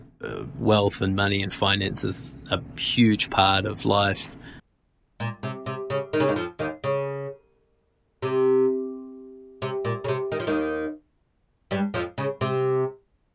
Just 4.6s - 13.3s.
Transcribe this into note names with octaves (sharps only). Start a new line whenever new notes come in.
A#2
C3
C3
C#3
D#3
C#3
D#2 D#3
F2 F3
D#2 D#3
C#3
C3
C3
A#2
C#3
C3
D#3
F3
D#2 D#3
G2 G3
F2 F3
C#3
C3 C4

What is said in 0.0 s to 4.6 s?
uh, wealth and money and finance is a huge part of life.